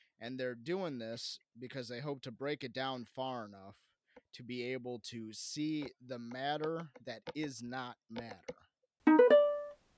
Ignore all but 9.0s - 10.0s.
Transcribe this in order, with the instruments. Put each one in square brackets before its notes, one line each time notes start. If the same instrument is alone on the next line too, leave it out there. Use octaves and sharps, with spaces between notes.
[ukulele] D#4
B4
D5